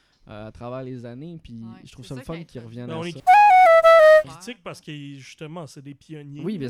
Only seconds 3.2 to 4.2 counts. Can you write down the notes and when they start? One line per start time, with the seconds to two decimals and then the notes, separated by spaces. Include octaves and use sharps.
3.27 F#5
3.34 G#5
3.50 F#5
3.66 E5
3.83 E5
3.99 D#5